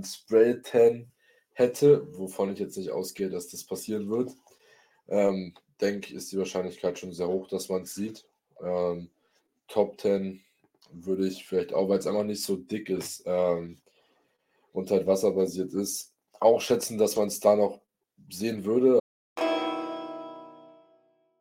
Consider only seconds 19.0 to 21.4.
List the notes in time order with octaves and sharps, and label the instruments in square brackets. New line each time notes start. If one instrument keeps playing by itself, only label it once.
[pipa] B2 D#3 F#3 E4